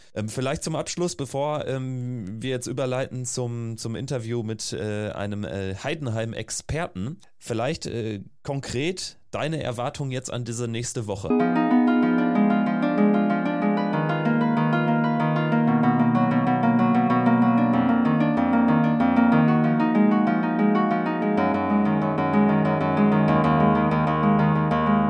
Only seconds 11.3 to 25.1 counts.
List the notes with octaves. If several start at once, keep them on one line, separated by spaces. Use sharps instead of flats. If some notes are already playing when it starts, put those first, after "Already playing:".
Already playing: B3 D#4 G#4
F3
D#4
B3
F4
F3
D4
G#3
F4
F3
D4
G#3
F4
F3
D4
G#3
B4
D#3
F4
A#3
B4
D#3
F4
A#3
B4
D#3
F4
A#3
B2
B2
A#3
F#3
B2
B2
A#3
F#3
B2
B2
A#3
F#3
D4
F2
A#3
D#3
D4
F2
A#3
D#3
D4
F2
A#3
D#3
F#4
F3
D#4
G#3
F#4
F3
D#4
G#3
F#4
F3
D#4
G#3
F#2
F#2
G#3
D#3
F#2
F#2
G#3
D#3
F#2
F#2
G#3
D#3
D#2
D#2
G#3
D#3
D#2
D#2
G#3
D#3
D#2
D#2
G#3